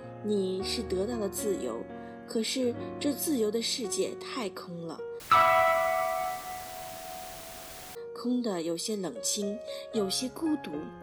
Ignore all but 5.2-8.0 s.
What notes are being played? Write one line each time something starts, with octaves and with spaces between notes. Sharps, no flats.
E5 F#5 B5 D6 E6